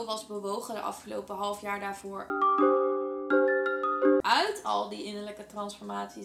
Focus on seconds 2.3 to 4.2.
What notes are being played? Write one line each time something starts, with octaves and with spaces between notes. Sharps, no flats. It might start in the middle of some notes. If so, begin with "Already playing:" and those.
Already playing: D4 G4 G5 D#6 F6
D6
D4 G4 C5 D#6
D4 G4 C5 F6
A6
F6
D#6
D4 G4 C5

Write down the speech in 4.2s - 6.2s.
Uit al die innerlijke transformaties